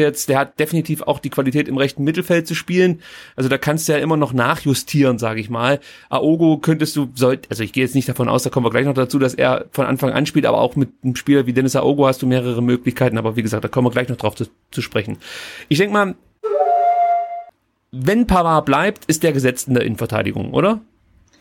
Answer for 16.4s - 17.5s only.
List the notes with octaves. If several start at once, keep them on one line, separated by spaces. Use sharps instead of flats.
A4
G#4
D5
F#5
F5